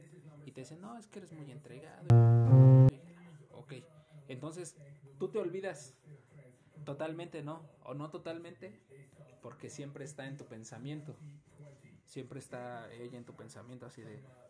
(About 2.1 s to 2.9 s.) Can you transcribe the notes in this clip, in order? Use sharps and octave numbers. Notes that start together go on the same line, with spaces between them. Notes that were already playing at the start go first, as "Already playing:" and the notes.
Already playing: A#2
C3